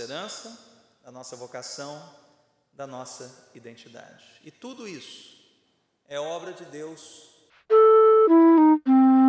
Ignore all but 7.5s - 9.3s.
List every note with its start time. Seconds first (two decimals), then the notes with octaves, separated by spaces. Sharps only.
7.70 A4
8.29 E4
8.58 D#4
8.86 C4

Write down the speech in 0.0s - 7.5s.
herança, da nossa vocação, da nossa identidade. E tudo isso é obra de Deus